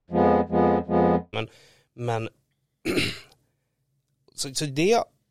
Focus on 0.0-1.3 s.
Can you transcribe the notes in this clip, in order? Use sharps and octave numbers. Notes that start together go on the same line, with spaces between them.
F2 F3 G#3 B3
F2 F3 G#3 B3
F2 F3 G#3 B3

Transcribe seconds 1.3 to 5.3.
Men, men så, så det jag